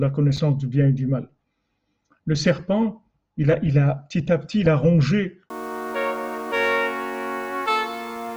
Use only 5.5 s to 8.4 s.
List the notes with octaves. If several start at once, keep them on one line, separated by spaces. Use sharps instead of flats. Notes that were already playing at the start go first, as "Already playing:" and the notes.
Already playing: A#3 D#4 F#4
A#4 C#5
A#3 C#4 F#4 A#4 C#5
A#3 F4 A4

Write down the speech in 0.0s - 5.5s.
de la connaissance du bien et du mal. Le serpent, il a, il a petit à petit, il a rongé